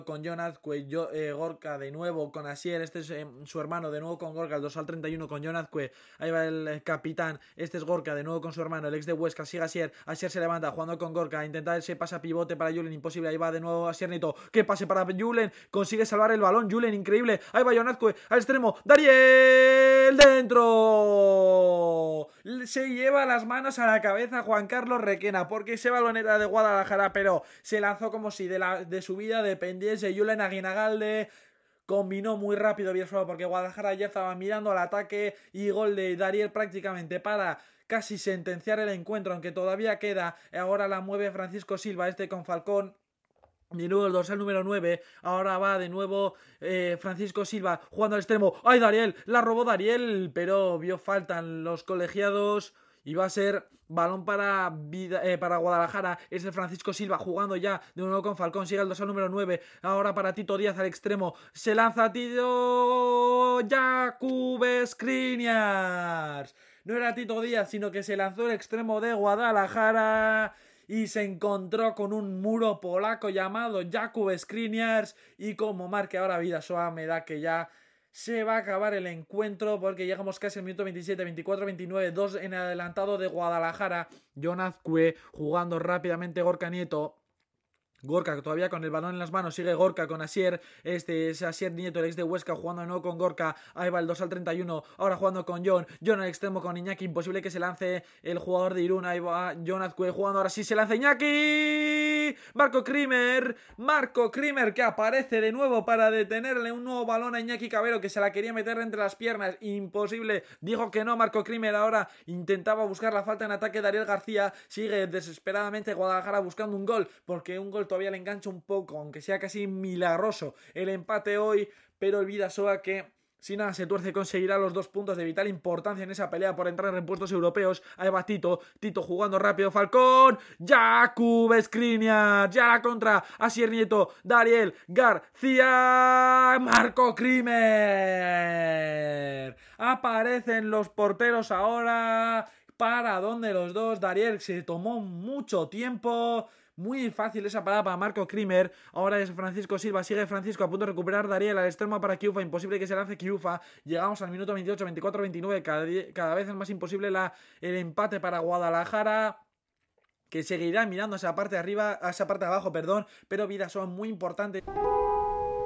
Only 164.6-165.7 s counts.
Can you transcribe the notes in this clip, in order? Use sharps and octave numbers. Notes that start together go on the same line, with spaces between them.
G4
G#4
B4